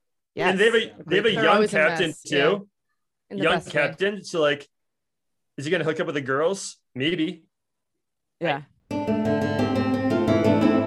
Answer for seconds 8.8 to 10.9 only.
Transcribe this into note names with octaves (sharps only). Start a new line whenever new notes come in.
D4
A3
D3
D3
C4 G4
C4
C4
A3 F4
E3 E4
A3 D4
C4 E4